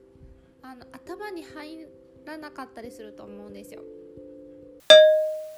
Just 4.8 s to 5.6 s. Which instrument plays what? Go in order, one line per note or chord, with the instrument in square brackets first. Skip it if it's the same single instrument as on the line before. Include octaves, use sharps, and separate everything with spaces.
[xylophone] D#5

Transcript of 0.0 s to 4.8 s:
あの頭に入らなかったりすると思うんですよ。